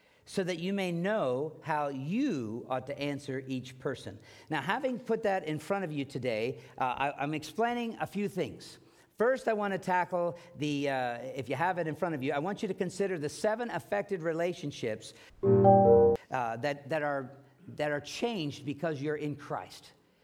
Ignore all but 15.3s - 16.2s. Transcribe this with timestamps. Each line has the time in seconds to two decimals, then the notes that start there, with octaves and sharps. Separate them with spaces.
15.43 G2 A#2 G4
15.64 D5 G5
15.85 F2 A#4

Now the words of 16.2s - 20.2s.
uh, that, that, are, that are changed because you're in Christ.